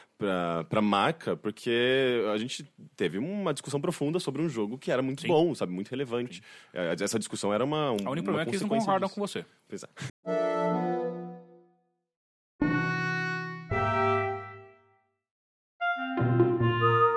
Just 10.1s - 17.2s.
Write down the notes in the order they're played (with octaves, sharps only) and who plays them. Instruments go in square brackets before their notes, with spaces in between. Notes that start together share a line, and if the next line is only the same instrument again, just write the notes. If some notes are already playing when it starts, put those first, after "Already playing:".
[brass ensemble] F3 A#4 [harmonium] D4 A4 E5
[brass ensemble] F3 [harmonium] B3
[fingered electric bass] C3 E3 D4 [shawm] F#4
[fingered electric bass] G#2 [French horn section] A#3 G4 [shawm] E5
[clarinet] F5
C4
[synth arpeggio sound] B2 G3 F4
F4
[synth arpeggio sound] A#2 [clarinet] F4
[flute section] A#4 D#6